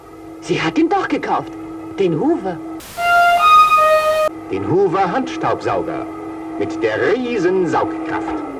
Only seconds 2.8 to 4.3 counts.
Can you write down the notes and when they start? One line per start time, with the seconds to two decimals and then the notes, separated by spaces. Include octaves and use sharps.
2.99 F5
3.40 D#6
3.78 D#5